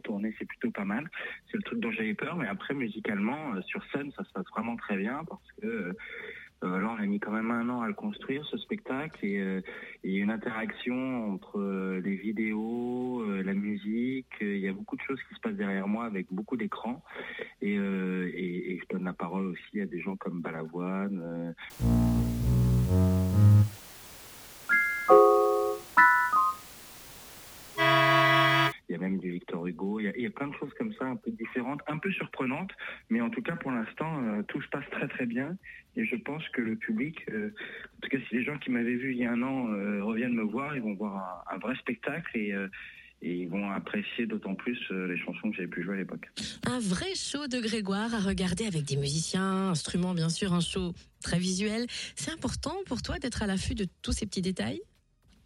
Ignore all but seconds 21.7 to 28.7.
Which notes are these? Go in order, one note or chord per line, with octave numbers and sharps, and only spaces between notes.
A#1
B1
F#2
G#2
F6 G#6 C7
F4 G#4 C5 F#5 C#6 D#6
B5 E6 F#6 A6 B6
C6 D#6
C#3 E4 E5 C#6